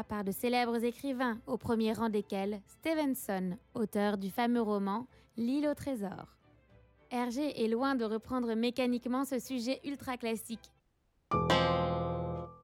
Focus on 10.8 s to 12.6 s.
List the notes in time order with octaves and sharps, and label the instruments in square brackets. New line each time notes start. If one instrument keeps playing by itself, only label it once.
[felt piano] E1 D6
[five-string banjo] F3 G#3 C4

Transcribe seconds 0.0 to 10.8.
par de célèbres écrivains, au premier rang desquels Stevenson, auteur du fameux roman L'île au trésor. Hergé est loin de reprendre mécaniquement ce sujet ultra classique,